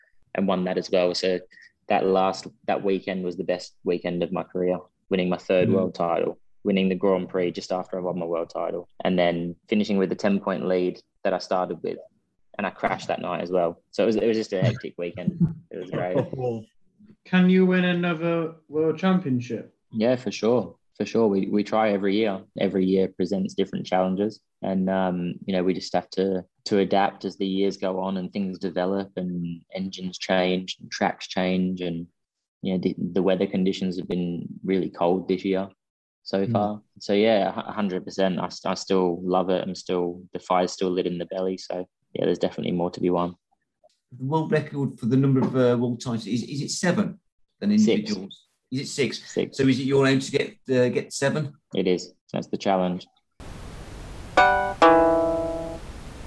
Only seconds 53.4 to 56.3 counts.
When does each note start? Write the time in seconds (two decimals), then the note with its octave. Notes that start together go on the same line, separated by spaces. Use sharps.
54.37 G3 F#5
54.82 D#3 E3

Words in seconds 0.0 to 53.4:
and won that as well. So that last that weekend was the best weekend of my career, winning my third Mm. world title, winning the Grand Prix just after I won my world title, and then finishing with the ten point lead that I started with, and I crashed that night as well. So it was it was just a hectic weekend. It was great. Can you win another world championship? Yeah, for sure. For sure. We, we try every year. Every year presents different challenges. And, um, you know, we just have to, to adapt as the years go on and things develop and engines change and tracks change. And, you know, the, the weather conditions have been really cold this year so Mm. far. So, yeah, a 100%. I, I still love it. I'm still, the fire's still lit in the belly. So, yeah, there's definitely more to be won. The world record for the number of uh, world titles is, is it seven than individuals? Is it six? Six. So is it your aim to get uh, get seven? It is. That's the challenge.